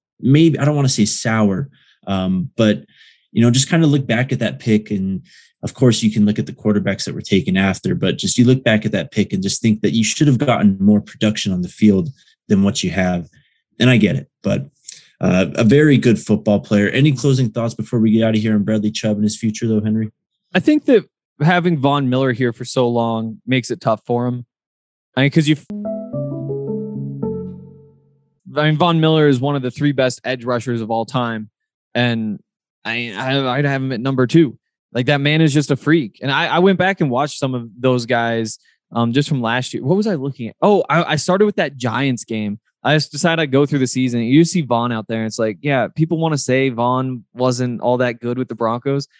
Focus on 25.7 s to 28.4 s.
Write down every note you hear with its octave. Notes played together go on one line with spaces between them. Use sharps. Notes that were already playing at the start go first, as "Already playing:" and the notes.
Already playing: G#3
B3 E5
C#3 D5
E4
C#3
G#4
G#3 A4
C#3
F#2 A4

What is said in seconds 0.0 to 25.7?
maybe, I don't want to say sour, um, but, you know, just kind of look back at that pick and of course, you can look at the quarterbacks that were taken after, but just you look back at that pick and just think that you should have gotten more production on the field than what you have. And I get it, but uh, a very good football player. Any closing thoughts before we get out of here on Bradley Chubb and his future, though, Henry? I think that having Von Miller here for so long makes it tough for him. I mean, because you,